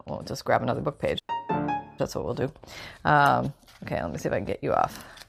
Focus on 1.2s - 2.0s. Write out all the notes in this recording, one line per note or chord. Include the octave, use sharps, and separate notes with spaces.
A#5
D2 D3 F3 A3 A5
G#5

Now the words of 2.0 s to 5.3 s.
That's what we'll do. Um, okay, let me see if I can get you off.